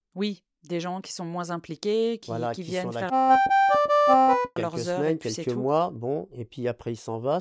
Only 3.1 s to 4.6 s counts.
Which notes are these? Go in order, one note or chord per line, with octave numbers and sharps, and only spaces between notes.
C4
G5
G5
D5
D5
C4
B4